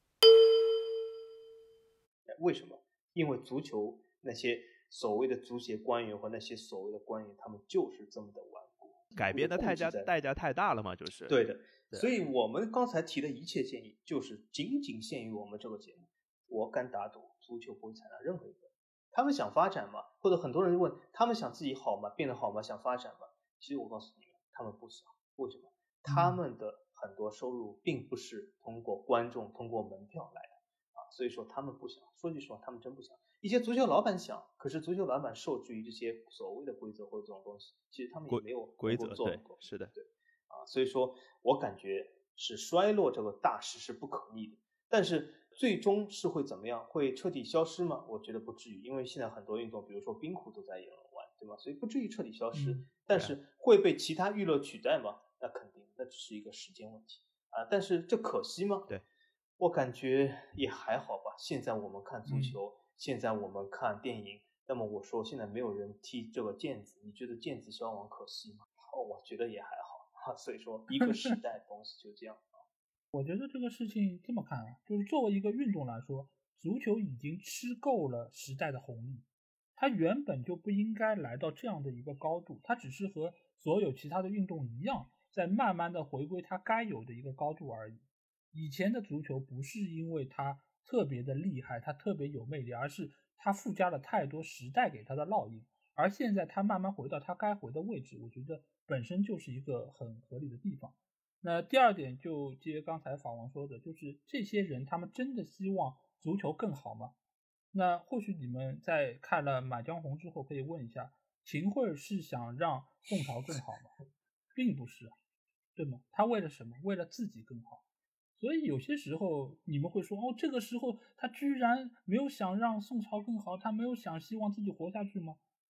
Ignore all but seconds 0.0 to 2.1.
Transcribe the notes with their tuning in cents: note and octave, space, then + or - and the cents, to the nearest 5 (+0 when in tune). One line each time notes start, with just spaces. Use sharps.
A4 +40